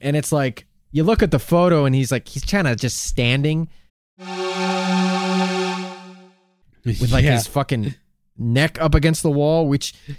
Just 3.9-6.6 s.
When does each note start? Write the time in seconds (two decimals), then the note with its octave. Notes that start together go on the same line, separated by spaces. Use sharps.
4.17 F#3 G5 A5 C#6 D#6 F6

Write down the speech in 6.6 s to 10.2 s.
with like Yeah. his fucking neck up against the wall, which